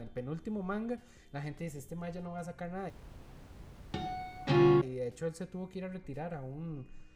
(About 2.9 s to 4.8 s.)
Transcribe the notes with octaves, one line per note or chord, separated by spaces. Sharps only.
F#5
B2 D3 G3 C#4 F4 F#4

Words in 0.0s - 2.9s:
En el penúltimo manga, la gente dice, este maya no va a sacar nada.